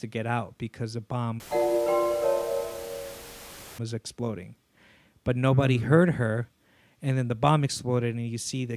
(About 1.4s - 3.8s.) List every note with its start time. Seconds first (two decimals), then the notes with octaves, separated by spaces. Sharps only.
1.51 F4 A#4 D5 F#5 A5
1.86 B4 D5 G5 C6
2.22 A#4 C#5 E5 A5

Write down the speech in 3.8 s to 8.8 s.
was exploding. But nobody Mhm. heard her and then the bomb exploded and you see the